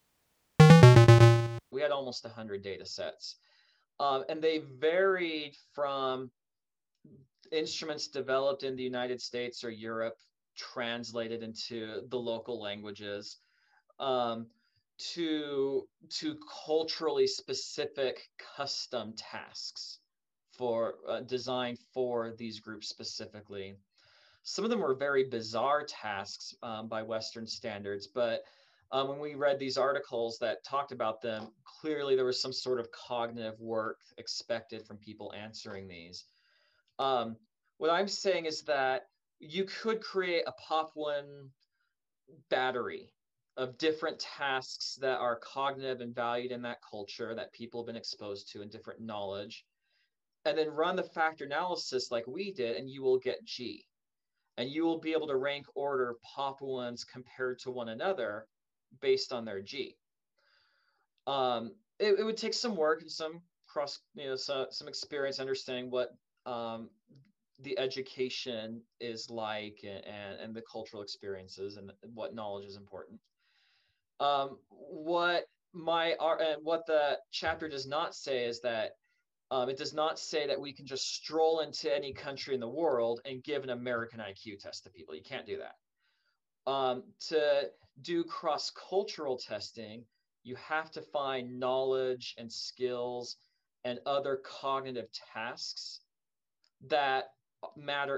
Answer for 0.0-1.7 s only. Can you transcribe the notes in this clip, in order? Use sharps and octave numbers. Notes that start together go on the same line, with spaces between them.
D#3
E3
B2
A#2
A#2
A#2